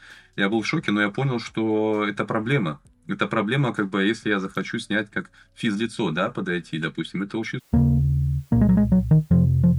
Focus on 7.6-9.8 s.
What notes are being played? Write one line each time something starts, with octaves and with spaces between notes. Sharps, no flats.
D#2 C#3 A#3
C2 A#2 A#3
G#3
F#3
G#3
F#3
D#3
F2 C3 F3
F3